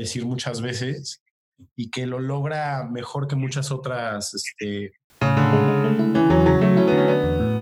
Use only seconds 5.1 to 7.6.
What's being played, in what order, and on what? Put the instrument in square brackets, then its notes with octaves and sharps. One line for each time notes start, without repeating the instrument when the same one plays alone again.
[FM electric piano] A2 [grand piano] C#3
[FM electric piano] A2 [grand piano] D3
[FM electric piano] G#3
G#3
A3
E4
[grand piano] E3 [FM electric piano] C#4
[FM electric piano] E2 [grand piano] F#3
[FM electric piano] C#3 [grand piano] F#3
[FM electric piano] F#3 [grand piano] A3
[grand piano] C#4 [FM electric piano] E4
[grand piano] B3
[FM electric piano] D3
[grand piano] C#4
[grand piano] B3 [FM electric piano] D4
[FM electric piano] E2
A2